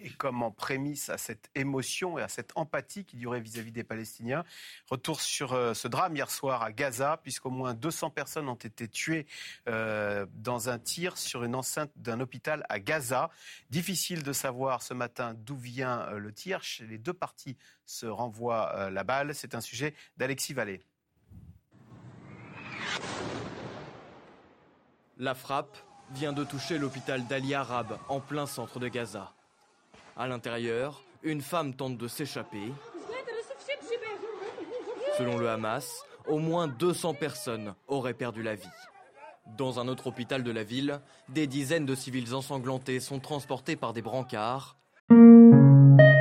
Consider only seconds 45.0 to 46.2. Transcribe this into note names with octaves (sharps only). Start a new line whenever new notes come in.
A#3
C#3
D#5